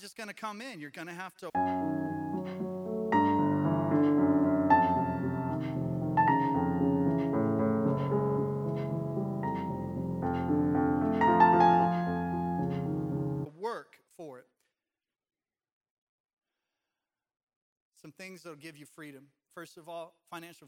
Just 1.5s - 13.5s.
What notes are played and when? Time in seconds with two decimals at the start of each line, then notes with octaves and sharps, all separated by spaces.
1.55 F#2 G#5
1.81 D#3
2.07 F#2
2.33 F#3
2.60 F#3
2.86 A3
3.12 G2 A#5
3.38 G1
3.65 E3
3.91 D3
4.17 F#2
4.44 F#2
4.70 F2 A5
4.96 C3
5.23 C3
5.49 D#3
5.76 F1
6.01 D#3
6.17 A5
6.28 C#3 A#5
6.54 F2
6.80 C#3
7.06 E3
7.33 A2
7.59 A2
7.85 F#1
8.11 G#3
8.38 F#1
8.64 E3
8.90 E3
9.16 G3
9.43 F2 A#5
9.69 F1
9.96 F1
10.22 F2
10.48 D3
10.75 F2
11.01 A3
11.21 A#5
11.27 F3
11.40 A5
11.53 F3
11.60 G#5
11.80 F3
12.07 F2
12.32 F3
12.59 C#2
12.85 D#3
13.12 C#2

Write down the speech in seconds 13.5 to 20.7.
work for it. Some things that'll give you freedom. First of all, financial